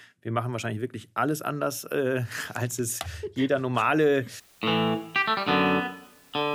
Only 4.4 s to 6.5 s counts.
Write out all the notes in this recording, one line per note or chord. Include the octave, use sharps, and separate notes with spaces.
A2 E3
G4
A3
G3
F#2 D3 B3
D3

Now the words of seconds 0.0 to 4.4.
wir machen wahrscheinlich wirklich alles anders, äh, als es jeder normale